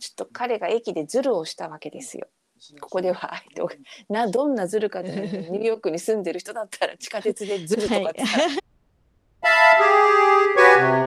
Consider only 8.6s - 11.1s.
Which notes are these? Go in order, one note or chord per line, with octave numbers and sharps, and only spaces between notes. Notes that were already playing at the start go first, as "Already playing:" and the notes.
E5 F5 A5 B5
G4 G#4
F#4 G4 B4 C#5 G#5 C#6
C3